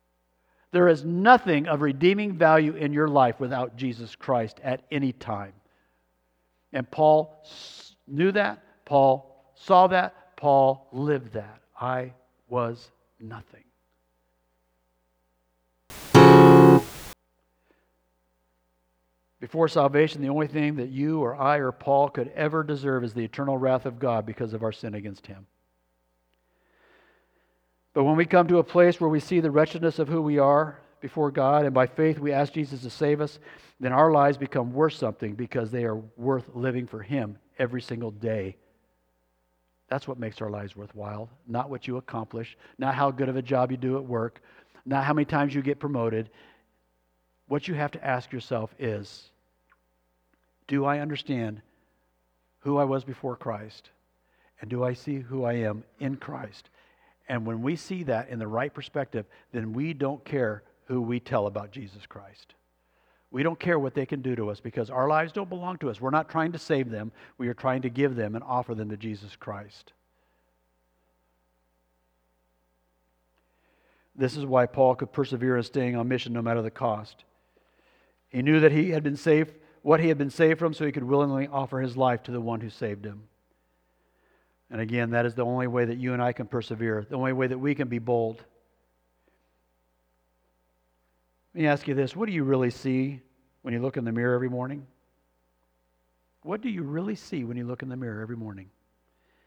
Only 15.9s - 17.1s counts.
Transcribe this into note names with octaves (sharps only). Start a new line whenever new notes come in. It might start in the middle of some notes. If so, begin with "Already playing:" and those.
C#3 F3 F#4 A4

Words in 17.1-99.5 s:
Before salvation, the only thing that you or I or Paul could ever deserve is the eternal wrath of God because of our sin against Him. But when we come to a place where we see the wretchedness of who we are before God and by faith we ask Jesus to save us, then our lives become worth something because they are worth living for Him every single day. That's what makes our lives worthwhile, not what you accomplish, not how good of a job you do at work, not how many times you get promoted. What you have to ask yourself is do I understand who I was before Christ? And do I see who I am in Christ? And when we see that in the right perspective, then we don't care who we tell about Jesus Christ. We don't care what they can do to us because our lives don't belong to us. We're not trying to save them, we are trying to give them and offer them to Jesus Christ. This is why Paul could persevere in staying on mission no matter the cost. He knew that he had been saved what he had been saved from so he could willingly offer his life to the one who saved him. And again, that is the only way that you and I can persevere, the only way that we can be bold. Let me ask you this what do you really see when you look in the mirror every morning? What do you really see when you look in the mirror every morning?